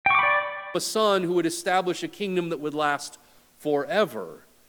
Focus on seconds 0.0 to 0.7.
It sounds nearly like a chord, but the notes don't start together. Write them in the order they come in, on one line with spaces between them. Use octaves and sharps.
G5 C#6 D6 B5 D5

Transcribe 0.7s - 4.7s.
a son who would establish a kingdom that would last forever.